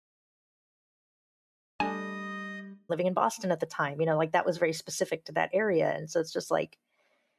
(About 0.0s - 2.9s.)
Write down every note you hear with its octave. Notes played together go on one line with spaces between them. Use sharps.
G3 A3 D4 D#5 G#5 D#6